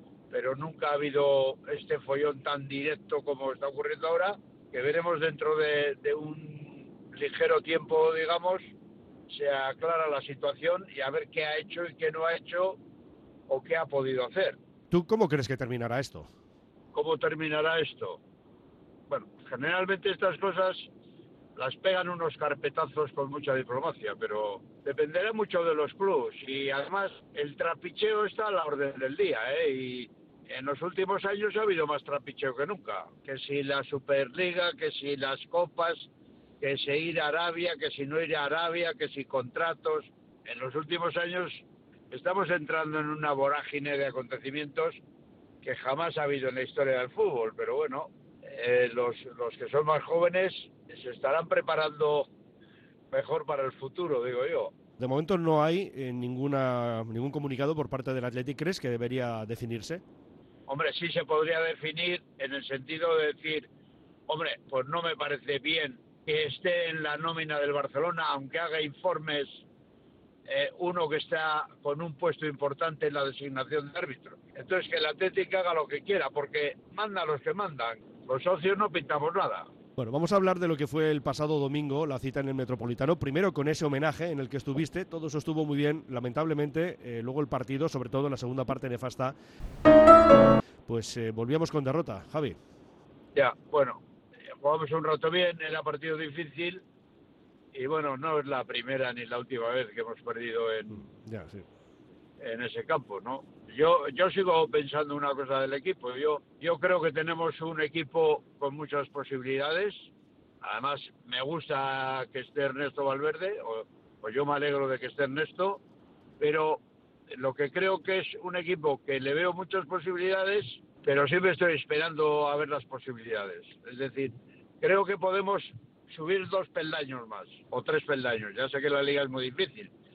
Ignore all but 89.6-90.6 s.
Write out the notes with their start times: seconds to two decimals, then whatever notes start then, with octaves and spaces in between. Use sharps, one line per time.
89.85 D2 D#4 D#5
90.07 E4 E5
90.29 C3 E3 A3 C#4 C#5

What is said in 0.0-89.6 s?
pero nunca ha habido este follón tan directo como está ocurriendo ahora, que veremos dentro de un ligero tiempo, digamos, se aclara la situación y a ver qué ha hecho y qué no ha hecho o qué ha podido hacer. ¿Tú cómo crees que terminará esto? ¿Cómo terminará esto? Bueno, generalmente estas cosas las pegan unos carpetazos con mucha diplomacia, pero dependerá mucho de los clubes y además el trapicheo está a la orden del día, ¿eh? Y en los últimos años ha habido más trapicheo que nunca, que si la Superliga, que si las copas, que si ir a Arabia, que si no ir a Arabia, que si contratos. En los últimos años estamos entrando en una vorágine de acontecimientos que jamás ha habido en la historia del fútbol, pero bueno, eh, los, los que son más jóvenes se estarán preparando mejor para el futuro, digo yo. De momento no hay eh, ninguna, ningún comunicado por parte del Athletic. ¿Crees que debería definirse? Hombre, sí se podría definir en el sentido de decir, hombre, pues no me parece bien que esté en la nómina del Barcelona, aunque haga informes eh, uno que está con un puesto importante en la designación de árbitro. Entonces que el Atlético haga lo que quiera, porque manda los que mandan. Los socios no pintamos nada. Bueno, vamos a hablar de lo que fue el pasado domingo, la cita en el Metropolitano. Primero con ese homenaje en el que estuviste, todo eso estuvo muy bien. Lamentablemente, eh, luego el partido, sobre todo en la segunda parte nefasta,